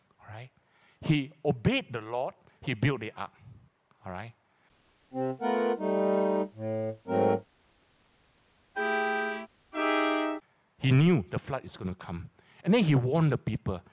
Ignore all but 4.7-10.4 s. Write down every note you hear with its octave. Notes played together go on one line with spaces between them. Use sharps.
C3 C4
A3 B3 F4 A#4 F#5
G3 A3 D#4
A2
G#2 F#3 A3 C4 A#4
A3 E4 G4 G#4 G5
D#4 G4 G#4 E5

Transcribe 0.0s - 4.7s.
right, he obeyed the Lord, he built the ark. All right?